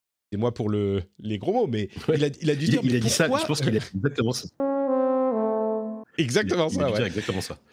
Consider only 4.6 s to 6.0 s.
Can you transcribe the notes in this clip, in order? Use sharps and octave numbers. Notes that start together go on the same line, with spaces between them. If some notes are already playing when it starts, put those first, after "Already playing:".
Already playing: C#4
C4
A3